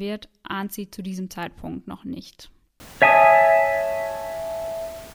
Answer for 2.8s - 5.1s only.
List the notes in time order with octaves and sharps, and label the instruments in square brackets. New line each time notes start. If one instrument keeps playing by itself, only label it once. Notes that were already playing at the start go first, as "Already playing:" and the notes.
[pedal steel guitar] C#5 E5 G#5 A5 D#6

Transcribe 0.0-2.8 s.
wird, ahnt sie zu diesem Zeitpunkt noch nicht.